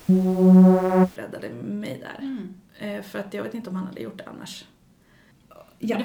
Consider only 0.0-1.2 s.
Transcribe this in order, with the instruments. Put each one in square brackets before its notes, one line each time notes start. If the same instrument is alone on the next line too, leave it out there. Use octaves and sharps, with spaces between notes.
[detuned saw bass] F#3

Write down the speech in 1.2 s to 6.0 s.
räddade mig där. Mm. Eh, för att jag vet inte om han hade gjort det annars. Ja. Det